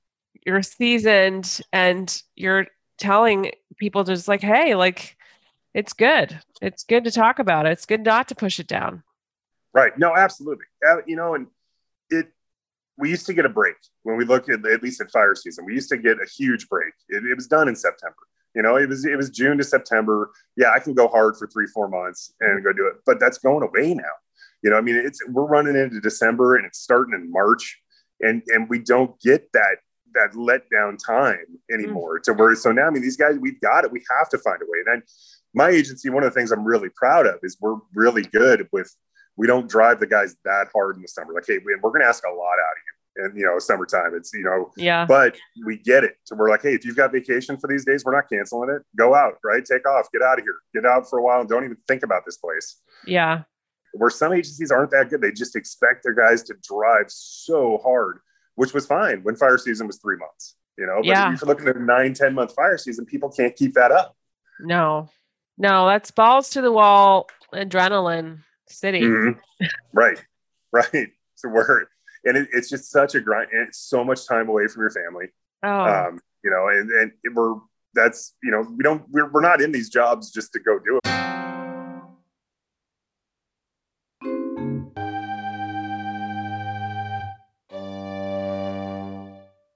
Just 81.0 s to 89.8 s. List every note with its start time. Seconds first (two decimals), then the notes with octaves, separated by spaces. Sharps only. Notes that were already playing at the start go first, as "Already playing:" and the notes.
81.04 F3 F#3 C4 F#4
84.21 C4 C#4 E4 F#4 G#4 C5
84.56 F2 C#3 A#3 D4 G#4
84.97 G#2 G5
87.72 G2 D5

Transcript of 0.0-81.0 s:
you're seasoned and you're telling people just like, hey, like it's good. It's good to talk about it. It's good not to push it down. Right. No, absolutely. Uh, you know, and it, we used to get a break when we look at at least at fire season. We used to get a huge break. It, it was done in September. You know, it was it was June to September. Yeah, I can go hard for three four months and go do it, but that's going away now. You know, I mean, it's we're running into December and it's starting in March, and and we don't get that that let down time anymore mm. to where so now I mean these guys we've got it. We have to find a way. And my agency one of the things I'm really proud of is we're really good with we don't drive the guys that hard in the summer. Like hey we're going to ask a lot out of you and you know summertime. It's you know Yeah. but we get it so we're like hey if you've got vacation for these days we're not canceling it. Go out right? Take off. Get out of here. Get out for a while and don't even think about this place. Yeah. where some agencies aren't that good they just expect their guys to drive so hard which was fine when fire season was three months you know but Yeah. if you're looking at a nine ten month fire season people can't keep that up No. No, that's balls to the wall adrenaline city. Mhm. right right It's a word. and it, it's just such a grind and it's so much time away from your family Oh. um, you know, and, and we're that's you know we don't we're, we're not in these jobs just to go do